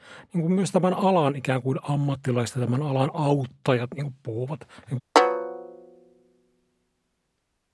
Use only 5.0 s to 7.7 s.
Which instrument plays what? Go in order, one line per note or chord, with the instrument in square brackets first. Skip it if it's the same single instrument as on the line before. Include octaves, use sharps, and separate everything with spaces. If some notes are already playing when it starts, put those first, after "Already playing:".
[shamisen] F3 F#3 B3